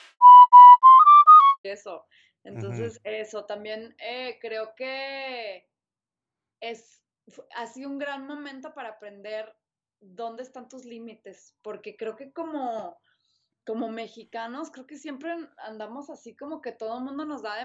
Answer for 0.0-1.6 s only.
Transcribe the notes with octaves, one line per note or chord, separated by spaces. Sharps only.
B5
B5
C6
D#6
D6
D#6
C#6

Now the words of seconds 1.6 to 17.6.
eso. Entonces, eso también eh, creo que es ha sido un gran momento para aprender dónde están tus límites, porque creo que como, como mexicanos, creo que siempre andamos así como que todo el mundo nos da de